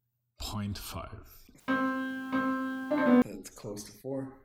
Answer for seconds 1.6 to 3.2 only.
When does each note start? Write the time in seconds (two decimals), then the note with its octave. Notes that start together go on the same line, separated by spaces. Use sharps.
1.68 C4
2.32 C4
2.91 D4
2.98 C4
3.06 B3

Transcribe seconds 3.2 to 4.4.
that's close to four.